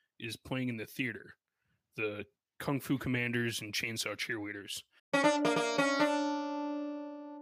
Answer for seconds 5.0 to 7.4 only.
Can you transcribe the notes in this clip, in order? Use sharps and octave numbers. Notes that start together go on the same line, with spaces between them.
C#4
D4
A#3
A#3
C#4
D4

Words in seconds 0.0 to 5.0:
is playing in the theater. The Kung Fu Commanders and Chainsaw Cheerleaders